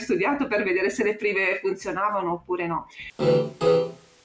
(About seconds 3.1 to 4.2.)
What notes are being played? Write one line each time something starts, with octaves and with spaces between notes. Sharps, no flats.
D2 C3 E3
C3 E3 G#4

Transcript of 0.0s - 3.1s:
studiato per vedere se le prime funzionavano oppure no.